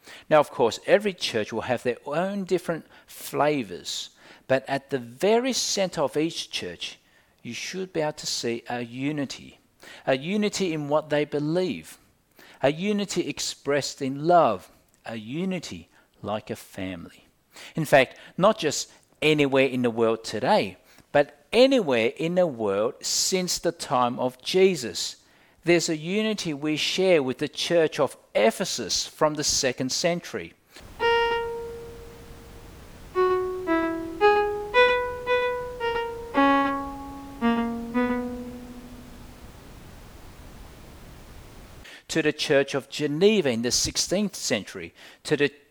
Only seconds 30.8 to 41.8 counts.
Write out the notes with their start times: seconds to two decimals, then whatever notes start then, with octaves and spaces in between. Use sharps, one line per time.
31.00 A#4
33.15 F#4
33.67 E4
34.21 G#4
34.74 B4
35.27 B4
35.81 A#4
36.34 C#4
37.42 A#3
37.94 B3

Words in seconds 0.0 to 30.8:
Now, of course, every church will have their own different flavors but at the very center of each church, you should be able to see a unity, a unity in what they believe, a unity expressed in love, a unity like a family. In fact, not just anywhere in the world today, but anywhere in the world since the time of Jesus. There's a unity we share with the church of Ephesus from the second century